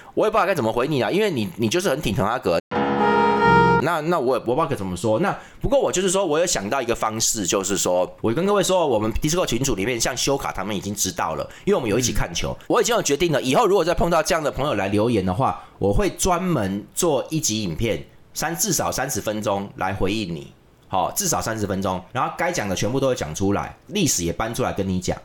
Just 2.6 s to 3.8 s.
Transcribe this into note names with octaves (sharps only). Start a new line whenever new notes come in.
F1 C#2
G#4 A#4
C2 F3 A#4